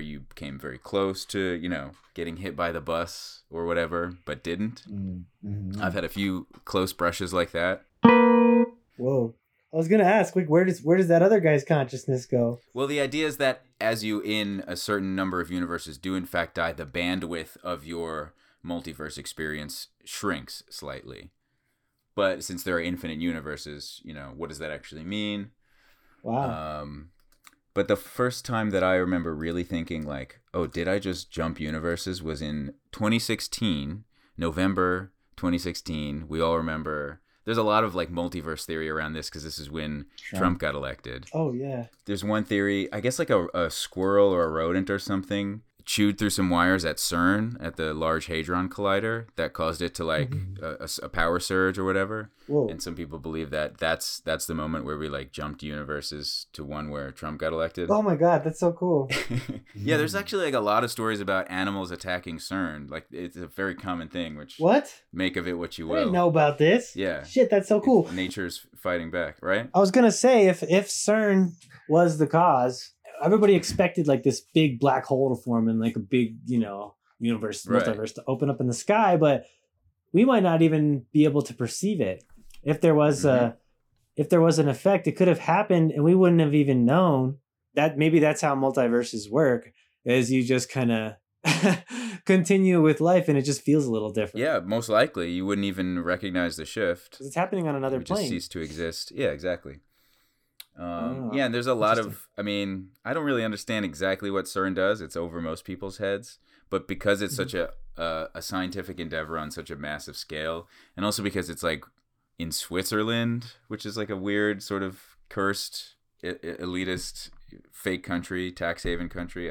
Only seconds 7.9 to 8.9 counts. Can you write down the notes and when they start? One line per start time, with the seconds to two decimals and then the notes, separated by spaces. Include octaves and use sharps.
8.05 A#3 B4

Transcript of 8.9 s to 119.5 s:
Whoa. I was gonna ask, like, where does where does that other guy's consciousness go? Well, the idea is that as you in a certain number of universes do in fact die, the bandwidth of your multiverse experience shrinks slightly. But since there are infinite universes, you know, what does that actually mean? Wow. Um, but the first time that I remember really thinking like, "Oh, did I just jump universes?" was in 2016, November 2016. We all remember. There's a lot of like multiverse theory around this because this is when Trump got elected oh yeah. there's one theory i guess like a, a squirrel or a rodent or something chewed through some wires at CERN at the Large Hadron Collider that caused it to like mm-hmm. a power surge or whatever. Whoa. And some people believe that that's that's the moment where we like jumped universes to one where Trump got elected. Oh my god, that's so cool. yeah, there's actually like a lot of stories about animals attacking CERN. Like it's a very common thing, which What? make of it what you will. I didn't know about this. Yeah. Shit, that's so cool. Nature's fighting back, right? I was gonna say if if CERN was the cause, everybody expected like this big black hole to form and like a big, you know, universe Right. multiverse to open up in the sky, but we might not even be able to perceive it. If there was a mm-hmm. if there was an effect, it could have happened and we wouldn't have even known. That maybe that's how multiverses work, is you just kind of continue with life and it just feels a little different. Yeah, most likely you wouldn't even recognize the shift. it's happening on another would just plane. cease to exist. Yeah, exactly. Um, Oh, yeah, and there's a lot of. I mean, I don't really understand exactly what CERN does. It's over most people's heads, but because it's Mm-hmm. such a a, a scientific endeavor on such a massive scale, and also because it's like in Switzerland, which is like a weird sort of cursed, elitist, fake country, tax haven country.